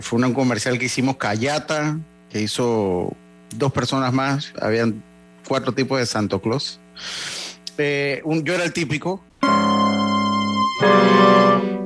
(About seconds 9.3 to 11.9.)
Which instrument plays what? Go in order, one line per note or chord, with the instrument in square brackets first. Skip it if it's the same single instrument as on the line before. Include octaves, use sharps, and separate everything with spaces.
[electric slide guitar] G#2 C#4 [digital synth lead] C6
[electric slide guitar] C3 G#4 [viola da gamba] F#3 G3 B3 [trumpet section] D5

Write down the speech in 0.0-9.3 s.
fue un comercial que hicimos Cayata, que hizo dos personas más, habían cuatro tipos de Santo Claus. Eh, yo era el típico